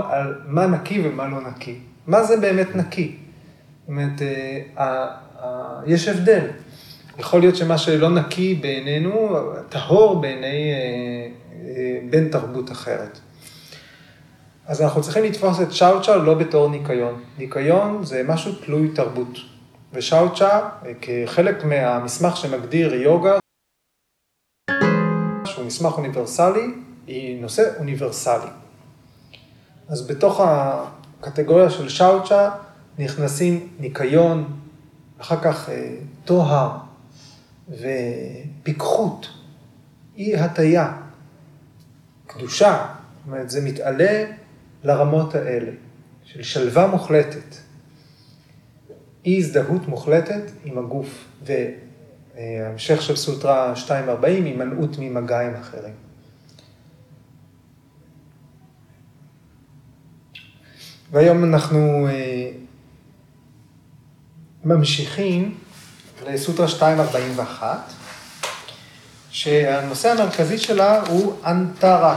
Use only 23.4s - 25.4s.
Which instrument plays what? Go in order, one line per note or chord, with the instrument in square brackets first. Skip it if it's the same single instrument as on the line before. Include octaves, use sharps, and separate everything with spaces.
[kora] C#4 [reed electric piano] G#6 A6
[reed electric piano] E3 F#3 G#3 [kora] G#4 B4 C5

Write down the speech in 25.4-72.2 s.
שהוא מסמך אוניברסלי, היא נושא אוניברסלי. אז בתוך הקטגוריה של שאוצ'ה נכנסים ניקיון, אחר כך טוהר ופיקחות, אי הטיה, קדושה, זאת אומרת, זה מתעלה לרמות האלה, של שלווה מוחלטת, אי הזדהות מוחלטת עם הגוף, והמשך של סוטרה 240, הימנעות ממגע עם אחרים. והיום אנחנו אה, ממשיכים לסוטרה 241, שהנושא המרכזי שלה הוא אנטרה